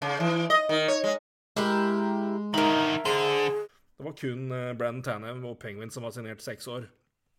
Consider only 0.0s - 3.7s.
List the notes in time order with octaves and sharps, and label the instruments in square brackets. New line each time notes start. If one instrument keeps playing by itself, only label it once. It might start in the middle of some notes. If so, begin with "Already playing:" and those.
[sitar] C#3
E3
D#5
D#3
C#5
G#3
[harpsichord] G#3 [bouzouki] E4 G4 A#4
[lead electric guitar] D3 D#3 [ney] D#4 [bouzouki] A#4 E5
[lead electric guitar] D3 [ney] G#4 [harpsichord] C5